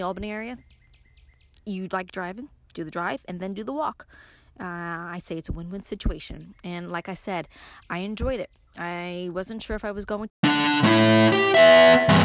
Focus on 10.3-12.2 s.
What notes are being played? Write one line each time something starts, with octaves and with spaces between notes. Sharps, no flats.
D3 D4
A2 E4
G4
B3 E5
E2 G2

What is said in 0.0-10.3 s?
Albany area, you like driving, do the drive, and then do the walk. Uh, I say it's a win win situation. And like I said, I enjoyed it. I wasn't sure if I was going